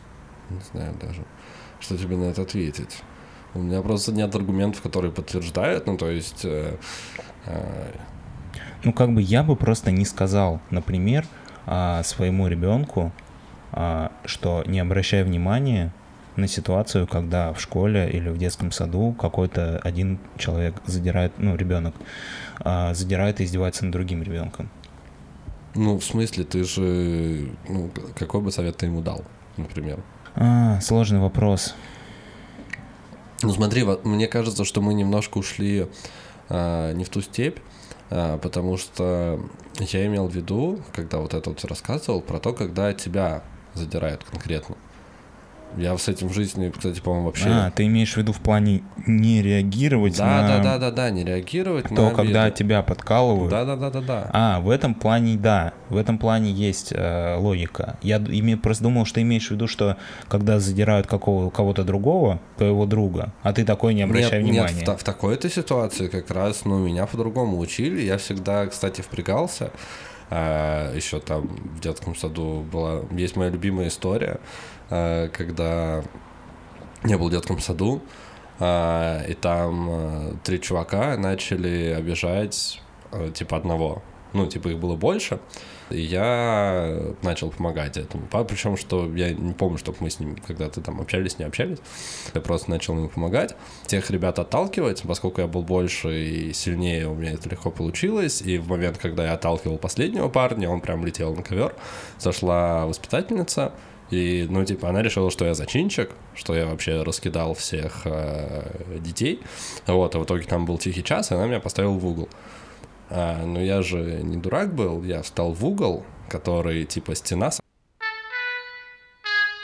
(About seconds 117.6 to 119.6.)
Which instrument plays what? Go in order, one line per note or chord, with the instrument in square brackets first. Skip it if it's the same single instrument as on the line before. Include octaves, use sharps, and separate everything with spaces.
[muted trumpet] A4
B4
G#4